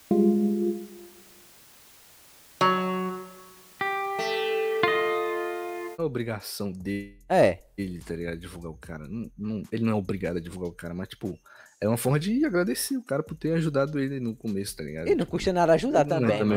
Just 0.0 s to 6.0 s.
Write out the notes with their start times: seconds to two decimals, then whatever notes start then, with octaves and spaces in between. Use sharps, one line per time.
0.11 G3 G#3 F4
2.61 F#3
3.81 G4
4.19 A3
4.83 F4 D#5